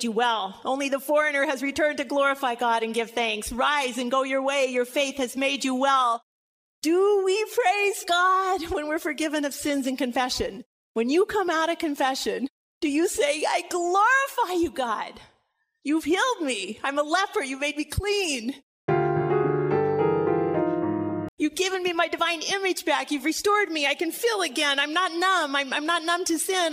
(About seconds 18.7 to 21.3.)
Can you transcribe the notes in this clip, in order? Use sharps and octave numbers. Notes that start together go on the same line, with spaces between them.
D2 F4 G4
D2
F#4 G#4
D3
G2 G4 A4
E3 G#4 A#4
E3 F4 G4
F3 D#4 F4
G#2
F3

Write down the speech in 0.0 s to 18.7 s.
you well. Only the foreigner has returned to glorify God and give thanks. Rise and go your way. Your faith has made you well. Do we praise God when we're forgiven of sins in confession? When you come out of confession, do you say, I glorify you, God? You've healed me. I'm a leper. You made me clean.